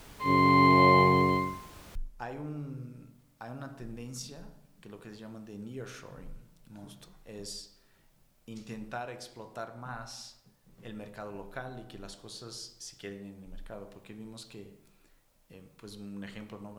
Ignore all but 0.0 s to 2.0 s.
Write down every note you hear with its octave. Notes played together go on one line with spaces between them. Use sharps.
F#2 C#3 C6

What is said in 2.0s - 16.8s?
hay un hay una tendencia que lo que se llama de nearshoring, ¿no? Es intentar explotar más el mercado local y que las cosas se queden en el mercado, porque vimos que, eh, pues un ejemplo, ¿no?